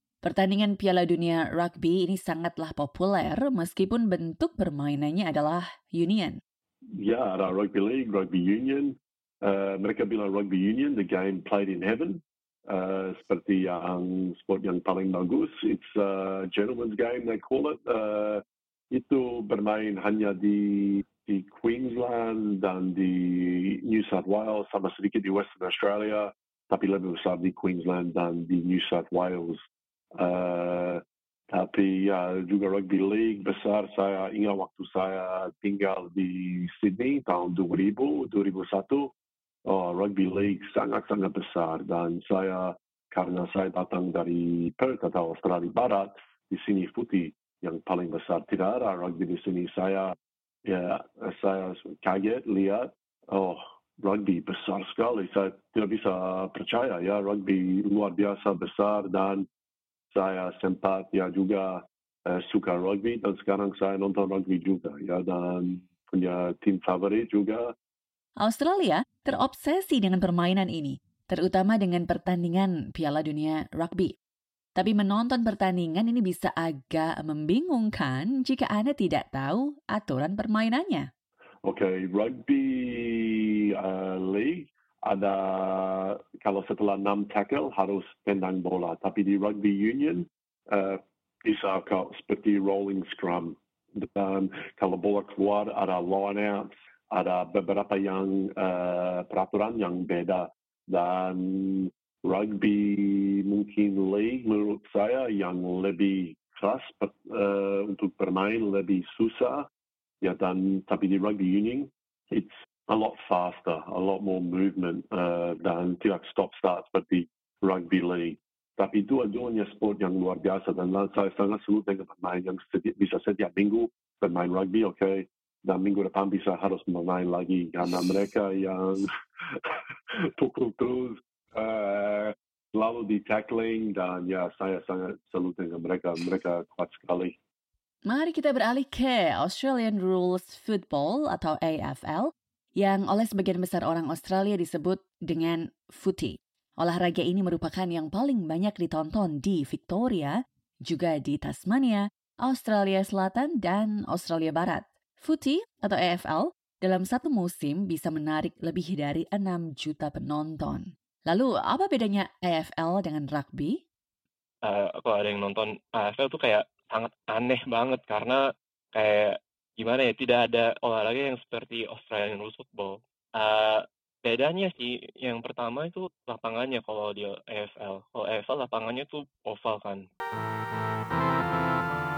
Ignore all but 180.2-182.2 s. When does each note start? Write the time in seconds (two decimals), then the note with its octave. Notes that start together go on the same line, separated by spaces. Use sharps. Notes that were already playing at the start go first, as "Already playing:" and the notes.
Already playing: G4 A#4
180.32 A2 E3
180.71 A2 E3
181.10 E2 C3 E3 G4 A#4
181.20 A4 C5
181.29 G4 A#4
181.39 F4 A4
181.49 E2 C3 E3
181.89 E2 D3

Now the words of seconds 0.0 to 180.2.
Pertandingan Piala Dunia Rugby ini sangatlah populer meskipun bentuk permainannya adalah union. Ya, ada rugby league, rugby union. Uh, mereka bilang rugby union, the game played in heaven. Uh, seperti yang sport yang paling bagus. It's a gentleman's game, they call it. Uh, itu bermain hanya di di Queensland dan di New South Wales, sama sedikit di Western Australia, tapi lebih besar di Queensland dan di New South Wales. Uh, tapi ya juga rugby league besar. Saya ingat waktu saya tinggal di Sydney tahun 2000 2001 oh, rugby league sangat-sangat besar. Dan saya karena saya datang dari Perth atau Australia Barat di sini putih yang paling besar. Tidak ada rugby di sini. Saya ya saya kaget lihat oh rugby besar sekali. Saya tidak bisa percaya ya rugby luar biasa besar dan saya sempat ya juga uh, suka rugby dan sekarang saya nonton rugby juga ya dan punya tim favorit juga Australia terobsesi dengan permainan ini, terutama dengan pertandingan Piala Dunia Rugby. Tapi menonton pertandingan ini bisa agak membingungkan jika Anda tidak tahu aturan permainannya. Oke, okay, rugby uh, league ada kalau setelah enam tackle harus tendang bola. Tapi di rugby union uh, bisa kau seperti rolling scrum. Dan kalau bola keluar ada line out ada beberapa yang uh, peraturan yang beda dan rugby mungkin league menurut saya yang lebih keras uh, untuk bermain lebih susah ya dan tapi di rugby union it's a lot faster a lot more movement uh, dan tidak stop start seperti rugby league. Tapi dua-duanya sport yang luar biasa dan saya sangat suka dengan pemain yang bisa setiap minggu bermain rugby oke okay? Dan minggu depan bisa harus bermain lagi karena mereka yang pukul terus uh, selalu di tackling dan ya saya sangat salut dengan mereka mereka kuat sekali. Mari kita beralih ke Australian Rules Football atau AFL yang oleh sebagian besar orang Australia disebut dengan footy. Olahraga ini merupakan yang paling banyak ditonton di Victoria, juga di Tasmania, Australia Selatan, dan Australia Barat. Footy atau AFL dalam satu musim bisa menarik lebih dari 6 juta penonton. Lalu apa bedanya AFL dengan rugby? Uh, kalau ada yang nonton AFL tuh kayak sangat aneh banget karena kayak gimana ya tidak ada olahraga yang seperti Australian Rules Football. Uh, bedanya sih yang pertama itu lapangannya kalau di AFL. Kalau AFL lapangannya tuh oval kan.